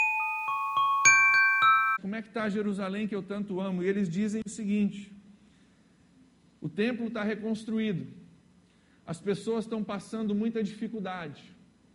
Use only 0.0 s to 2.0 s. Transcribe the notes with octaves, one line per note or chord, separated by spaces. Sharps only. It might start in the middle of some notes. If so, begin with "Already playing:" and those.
Already playing: A5 D#7
D#6
C#6
C#6
G6 D7
G6
E6